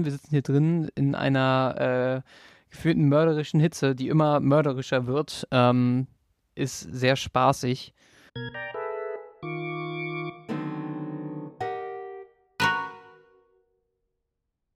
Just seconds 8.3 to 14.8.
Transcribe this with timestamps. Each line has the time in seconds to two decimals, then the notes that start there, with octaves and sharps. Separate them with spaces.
8.36 B2 A#4 G#6
8.54 D5 G5 A#5
8.74 G#4 A4 B4 E5
9.43 D#3 F4 C#6 D6
10.49 D3 D#3 F#3 B3 C4 D#4
11.60 G4 A#4 D#5 F#5
12.60 F#4 A#4 B4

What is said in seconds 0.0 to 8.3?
Wir sitzen hier drin in einer äh, gefühlten mörderischen Hitze, die immer mörderischer wird. Ähm, ist sehr spaßig.